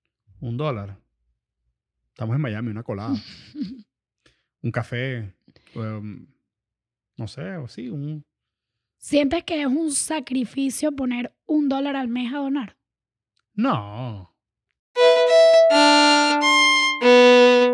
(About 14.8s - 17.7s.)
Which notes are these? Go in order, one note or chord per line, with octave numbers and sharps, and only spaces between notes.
B4 E5
E5
D4 F6
C6
B3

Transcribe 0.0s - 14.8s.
Un dólar. Estamos en Miami, una colada. un café. um, no sé, o sí, un... ¿Sientes que es un sacrificio poner un dólar al mes a donar? No.